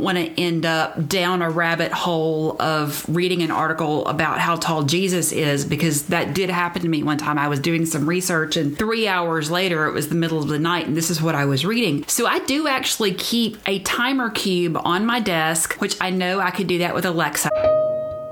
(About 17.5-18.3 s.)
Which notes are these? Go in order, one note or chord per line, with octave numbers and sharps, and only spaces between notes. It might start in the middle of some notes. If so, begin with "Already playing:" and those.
Already playing: D#5
D#5